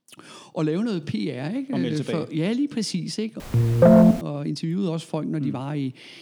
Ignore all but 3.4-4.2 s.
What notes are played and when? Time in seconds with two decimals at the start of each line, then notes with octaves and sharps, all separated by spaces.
3.54 A#2
3.82 F3 A3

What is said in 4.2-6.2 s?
Og interviewede også folk, når de var i,